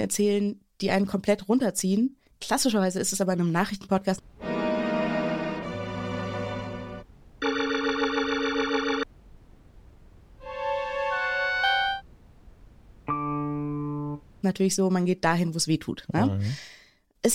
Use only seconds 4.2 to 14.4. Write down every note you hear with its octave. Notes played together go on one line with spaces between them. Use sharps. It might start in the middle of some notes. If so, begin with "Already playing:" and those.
E3 G3 G#3 A#3 B3 D#4
G#1 F#3 B3 D5
C#4 A4 A#4 D6 F#6
C5 C#5 A5
F#5
G5
D3 D6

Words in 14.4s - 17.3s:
natürlich so, man geht dahin, wo es weh tut. Ne? Mhm. Ist